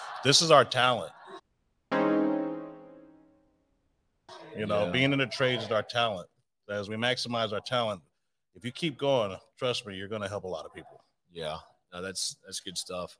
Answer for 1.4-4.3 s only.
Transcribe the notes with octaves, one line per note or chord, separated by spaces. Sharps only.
E3 G#3 C4 C#4 D#4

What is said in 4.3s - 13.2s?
You know, Yeah. being in the trades is our talent. As we maximize our talent, if you keep going, trust me, you're going to help a lot of people. Yeah, no, that's that's good stuff.